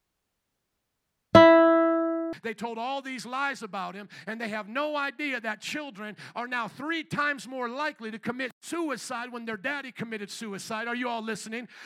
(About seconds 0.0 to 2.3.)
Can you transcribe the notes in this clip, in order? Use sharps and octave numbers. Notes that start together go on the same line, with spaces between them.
E4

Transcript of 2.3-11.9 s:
They told all these lies about him, and they have no idea that children are now three times more likely to commit suicide when their daddy committed suicide. Are you all listening?